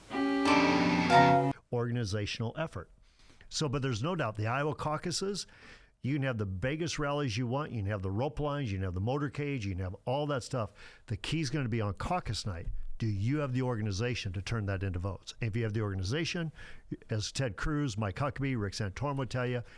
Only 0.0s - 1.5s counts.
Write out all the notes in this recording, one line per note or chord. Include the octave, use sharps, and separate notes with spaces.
C#4 G4
F2 B2 D4 D#4 A4 D6
C#3 F#4 B4 F5 G#5 A#5